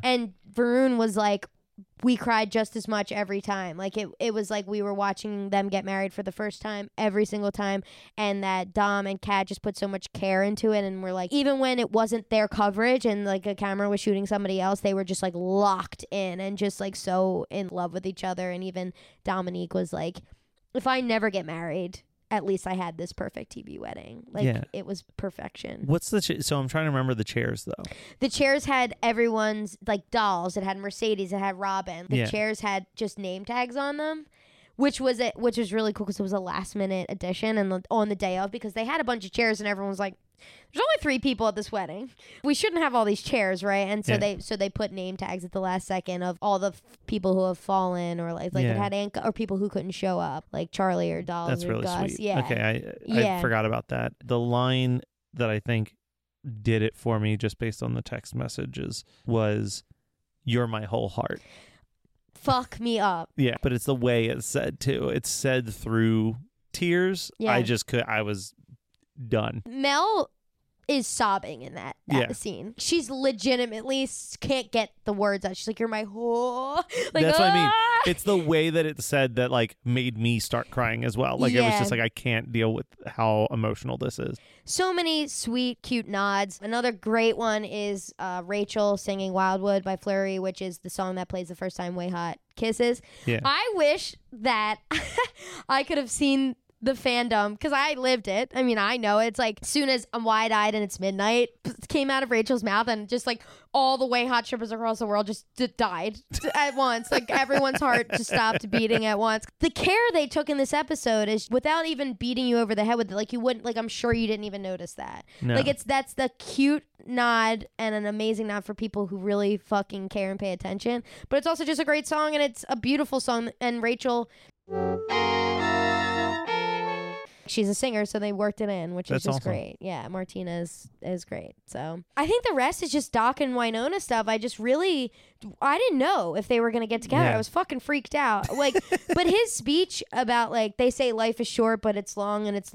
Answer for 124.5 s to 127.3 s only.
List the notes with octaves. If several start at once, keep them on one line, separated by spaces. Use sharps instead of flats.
F#2 F#3 G4 A4
F#2 A#3 F#4 G#4 A#4 A#5 C6
E4 F5 A#5 E6 A6
E4
F3 A4 A#4 A5
C#5